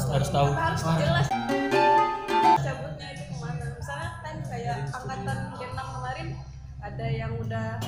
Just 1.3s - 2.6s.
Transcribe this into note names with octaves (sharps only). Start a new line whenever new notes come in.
A#2 G5
C#4 G4
F4 G4 D5 E5 G#5 A5
G#4
A3 F4 G4
A3 E4 F#5 G5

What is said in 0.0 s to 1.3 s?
Harus tahu. harus jelas